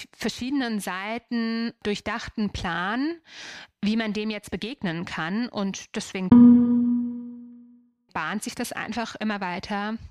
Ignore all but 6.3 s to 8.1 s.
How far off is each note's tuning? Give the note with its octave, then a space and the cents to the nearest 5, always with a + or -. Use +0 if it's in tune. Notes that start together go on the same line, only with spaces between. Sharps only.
B3 -40